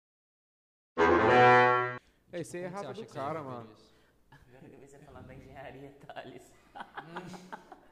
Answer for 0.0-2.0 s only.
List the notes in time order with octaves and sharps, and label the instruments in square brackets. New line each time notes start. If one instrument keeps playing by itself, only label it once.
[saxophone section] E2
F2
A2
B2